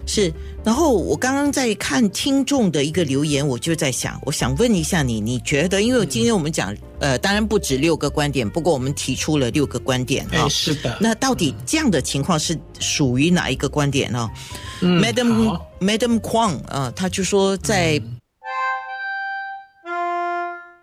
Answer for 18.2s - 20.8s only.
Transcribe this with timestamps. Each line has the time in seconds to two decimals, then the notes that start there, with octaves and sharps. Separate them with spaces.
18.44 C5 G5 A5
18.86 G5
19.85 F4